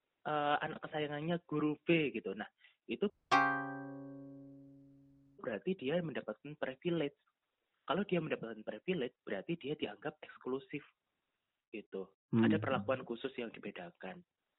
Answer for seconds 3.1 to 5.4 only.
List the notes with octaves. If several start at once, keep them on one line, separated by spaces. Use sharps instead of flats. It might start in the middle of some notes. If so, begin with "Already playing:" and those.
C#3 C#4 G4 C5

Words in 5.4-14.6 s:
berarti dia mendapatkan privilege. Kalau dia mendapatkan privilege, berarti dia dianggap eksklusif gitu. Mm-hmm. Ada perlakuan khusus yang dibedakan